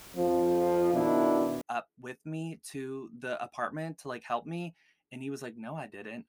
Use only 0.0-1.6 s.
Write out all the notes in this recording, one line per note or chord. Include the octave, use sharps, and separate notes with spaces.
F2 F3
B2 D#3 D4 E4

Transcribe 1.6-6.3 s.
up with me to the apartment to like help me. And he was like, No, I didn't.